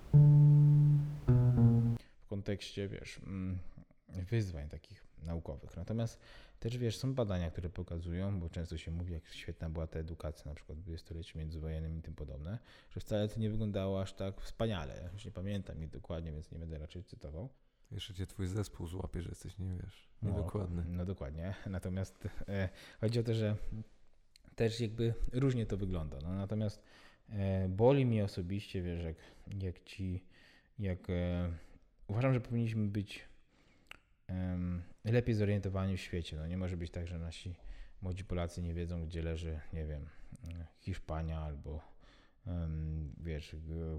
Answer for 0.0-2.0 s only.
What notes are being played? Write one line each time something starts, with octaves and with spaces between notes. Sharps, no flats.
D3
B2
A#2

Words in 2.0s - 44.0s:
w kontekście, wiesz, mm, wyzwań takich naukowych. Natomiast też wiesz, są badania, które pokazują, bo często się mówi, jak świetna była ta edukacja, na przykład w dwudziestoleciu międzywojennym i tym podobne, że wcale to nie wyglądało aż tak wspaniale. Już nie pamiętam ich dokładnie, więc nie będę raczej cytował. Jeszcze cię twój zespół złapie, że jesteś, nie wiesz, niedokładny. No, no dokładnie. Natomiast e, chodzi o to, że też jakby różnie to wygląda. No, natomiast e, boli mnie osobiście, wiesz, jak, jak ci, jak e, uważam, że powinniśmy być lepiej zorientowani w świecie. No nie może być tak, że nasi młodzi Polacy nie wiedzą, gdzie leży, nie wiem, Hiszpania albo wiesz,